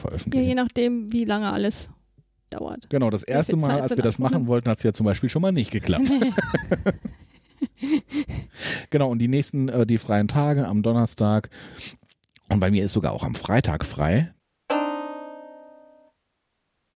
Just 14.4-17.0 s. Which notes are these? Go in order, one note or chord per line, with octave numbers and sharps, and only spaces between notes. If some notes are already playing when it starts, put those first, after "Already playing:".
C4 D4 D#4